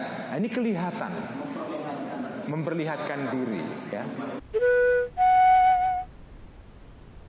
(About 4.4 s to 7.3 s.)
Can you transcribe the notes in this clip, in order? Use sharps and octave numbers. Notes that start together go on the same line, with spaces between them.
A4
B4
F#5